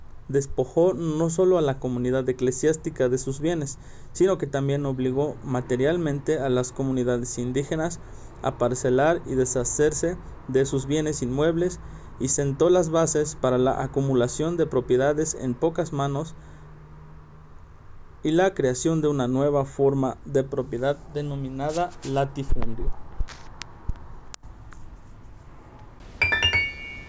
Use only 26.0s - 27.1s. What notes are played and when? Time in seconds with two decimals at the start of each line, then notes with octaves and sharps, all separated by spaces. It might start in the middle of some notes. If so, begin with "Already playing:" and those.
26.22 D7
26.32 A6
26.43 F7
26.53 C#7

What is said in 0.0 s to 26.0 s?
despojó no solo a la comunidad eclesiástica de sus bienes, sino que también obligó materialmente a las comunidades indígenas a parcelar y deshacerse de sus bienes inmuebles y sentó las bases para la acumulación de propiedades en pocas manos y la creación de una nueva forma de propiedad denominada latifundio.